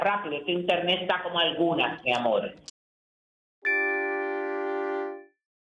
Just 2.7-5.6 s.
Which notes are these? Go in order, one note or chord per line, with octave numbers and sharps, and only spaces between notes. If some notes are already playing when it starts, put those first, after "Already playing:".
D4 F4 G4 A6 D7